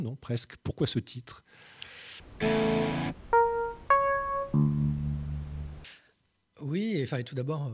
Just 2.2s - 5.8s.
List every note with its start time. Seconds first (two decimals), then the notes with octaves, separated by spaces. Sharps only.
2.42 E2 C#3 A3
3.33 A#4
3.90 C#5
4.54 D2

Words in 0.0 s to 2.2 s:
non? Presque. Pourquoi ce titre?